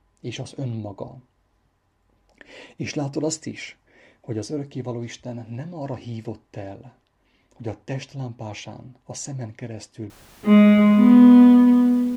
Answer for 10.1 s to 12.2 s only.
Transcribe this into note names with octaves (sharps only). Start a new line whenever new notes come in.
G#3
B3